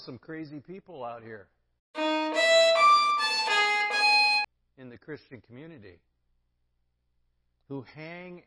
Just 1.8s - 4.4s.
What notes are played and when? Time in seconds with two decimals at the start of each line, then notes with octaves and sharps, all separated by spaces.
1.96 D#4
2.35 E5
2.77 D6
3.19 A5
3.49 G#4
3.92 G#5